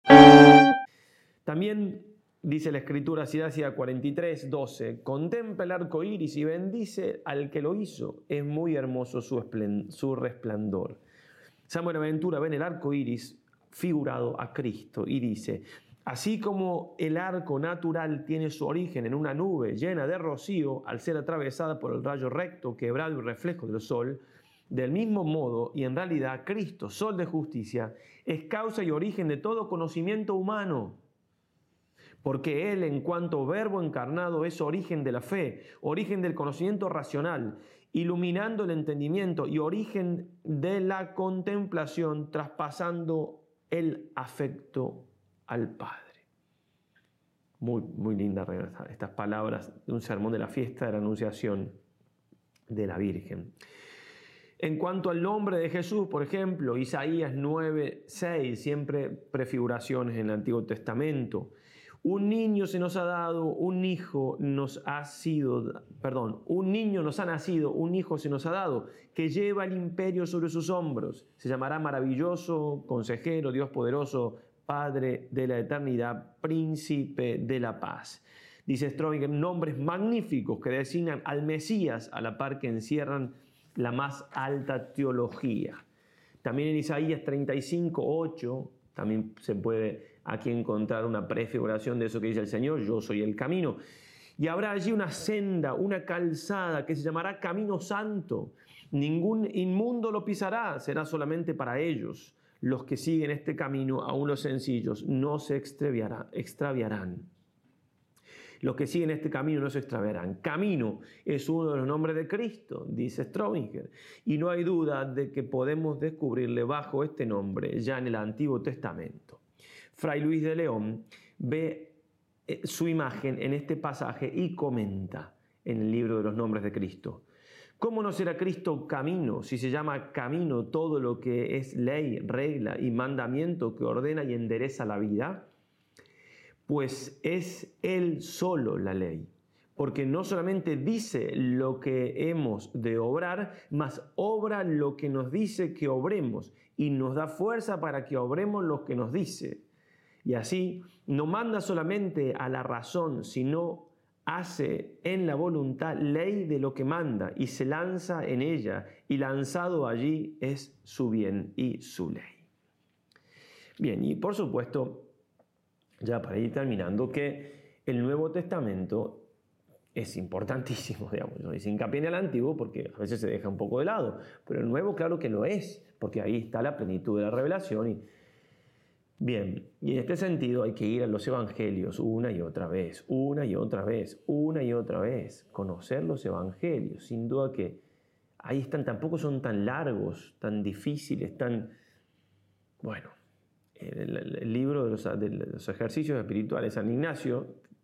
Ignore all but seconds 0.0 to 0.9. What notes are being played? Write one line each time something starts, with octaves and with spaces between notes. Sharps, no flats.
D3 C#4 G5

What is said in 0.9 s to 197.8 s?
También Dice la escritura, Sidacia 43, 12, contempla el arco iris y bendice al que lo hizo. Es muy hermoso su, resplandor. San Buenaventura ve en el arco iris figurado a Cristo y dice, así como el arco natural tiene su origen en una nube llena de rocío al ser atravesada por el rayo recto, quebrado y reflejo del sol, del mismo modo, y en realidad Cristo, sol de justicia, es causa y origen de todo conocimiento humano. Porque Él en cuanto verbo encarnado es origen de la fe, origen del conocimiento racional, iluminando el entendimiento y origen de la contemplación, traspasando el afecto al Padre. Muy, muy linda estas palabras de un sermón de la fiesta de la Anunciación de la Virgen. En cuanto al nombre de Jesús, por ejemplo, Isaías 9, 6, siempre prefiguraciones en el Antiguo Testamento. Un niño se nos ha dado, un hijo nos ha sido, perdón, un niño nos ha nacido, un hijo se nos ha dado, que lleva el imperio sobre sus hombros. Se llamará maravilloso, consejero, Dios poderoso, Padre de la eternidad, príncipe de la paz. Dice Strominger, nombres magníficos que designan al Mesías a la par que encierran la más alta teología. También en Isaías 35, 8, también se puede aquí encontrar una prefiguración de eso que dice el Señor, yo soy el camino. Y habrá allí una senda, una calzada que se llamará camino santo. Ningún inmundo lo pisará, será solamente para ellos. Los que siguen este camino, aún los sencillos, no se extraviarán. Los que siguen este camino no se extraviarán. Camino es uno de los nombres de Cristo, dice Strobinger, y no hay duda de que podemos descubrirle bajo este nombre ya en el Antiguo Testamento. Fray Luis de León ve eh, su imagen en este pasaje y comenta en el libro de los nombres de Cristo. ¿Cómo no será Cristo camino si se llama camino todo lo que es ley, regla y mandamiento que ordena y endereza la vida? pues es Él solo la ley, porque no solamente dice lo que hemos de obrar, mas obra lo que nos dice que obremos y nos da fuerza para que obremos lo que nos dice. Y así no manda solamente a la razón, sino hace en la voluntad ley de lo que manda y se lanza en ella y lanzado allí es su bien y su ley. Bien, y por supuesto, ya para ir terminando, que el Nuevo Testamento es importantísimo, digamos. No dice hincapié en el Antiguo porque a veces se deja un poco de lado, pero el Nuevo claro que lo es, porque ahí está la plenitud de la revelación. Y... Bien, y en este sentido hay que ir a los Evangelios una y otra vez, una y otra vez, una y otra vez, conocer los Evangelios. Sin duda que ahí están, tampoco son tan largos, tan difíciles, tan... Bueno, el, libro de los, ejercicios espirituales San Ignacio,